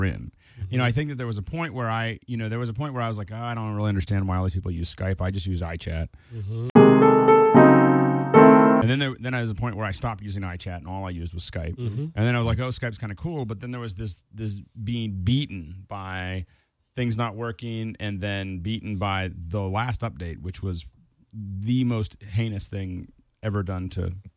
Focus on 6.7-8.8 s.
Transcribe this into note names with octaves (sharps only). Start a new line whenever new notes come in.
C3 D#3 G#3 G#4
A4
A4
C#3 F#3 C4 D#4
D#3 A3 C4 E4 A4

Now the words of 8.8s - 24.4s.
and then there, then there was a point where I stopped using iChat and all I used was Skype, mm-hmm. and then I was like, oh, Skype's kind of cool. But then there was this this being beaten by things not working, and then beaten by the last update, which was the most heinous thing ever done to